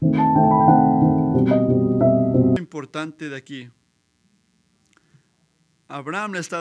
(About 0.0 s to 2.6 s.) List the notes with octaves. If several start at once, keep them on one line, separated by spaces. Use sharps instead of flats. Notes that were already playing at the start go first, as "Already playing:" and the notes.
D#3 A3 C4
A5
D#3 A3 C4 G5
A5
B5
G5
D#3 A3 C4 F#5
D#3 A3 C4
B2 G3 C4
D#5
B2 G3 C4
B2 G3 C4 E5
B2 G3 C4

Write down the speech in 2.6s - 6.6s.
importante de aquí. Abraham le está